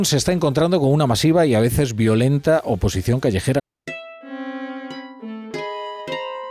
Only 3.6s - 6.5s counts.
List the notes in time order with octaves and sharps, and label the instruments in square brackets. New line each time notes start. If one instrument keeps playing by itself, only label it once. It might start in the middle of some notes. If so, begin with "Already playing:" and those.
[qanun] E5
[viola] C4 C#4
[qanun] B5
[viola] A3 A4
[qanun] G#4 G#5 [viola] D#5 B5
[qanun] C5 A#5 [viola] B5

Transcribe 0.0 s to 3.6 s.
se está encontrando con una masiva y a veces violenta oposición callejera